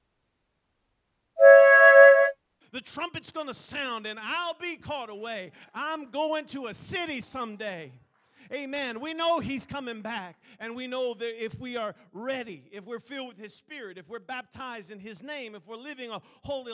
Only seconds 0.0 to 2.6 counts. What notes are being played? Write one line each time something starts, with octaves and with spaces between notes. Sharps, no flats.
C#5 E5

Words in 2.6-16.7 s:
The trumpet's going to sound and I'll be caught away. I'm going to a city someday. Amen. We know He's coming back, and we know that if we are ready, if we're filled with His Spirit, if we're baptized in His name, if we're living a holy